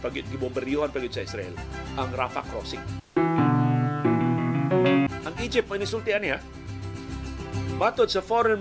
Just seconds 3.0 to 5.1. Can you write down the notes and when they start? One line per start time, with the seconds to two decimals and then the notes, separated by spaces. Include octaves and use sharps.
3.17 E3
3.38 B2 D3
4.05 A#2 E3
4.21 B2
4.38 B2
4.55 C#3
4.71 C#3 F#3
4.78 B2
4.85 C#3 C#4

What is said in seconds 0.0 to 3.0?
pag gibombardiyohan pag sa Israel ang Rafah crossing.